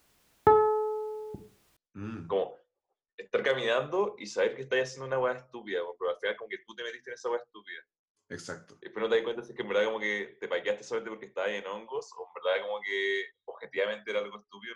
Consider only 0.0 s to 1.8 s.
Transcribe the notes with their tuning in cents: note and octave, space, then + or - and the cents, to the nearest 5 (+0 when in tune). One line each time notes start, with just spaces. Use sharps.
A4 -40